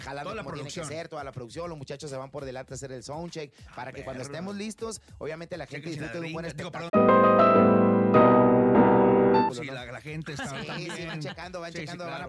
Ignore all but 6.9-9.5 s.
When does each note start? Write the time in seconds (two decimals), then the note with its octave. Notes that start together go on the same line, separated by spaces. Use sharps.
6.93 A2 G3 B3 D#5 D#6
7.08 C5 C6
7.23 D#5 D#6
7.39 E5 E6
7.54 A2 G3 B3
8.14 C2 B2 G3 B3 D#5 D#6
8.75 C2 B2 G3 B3
9.34 A5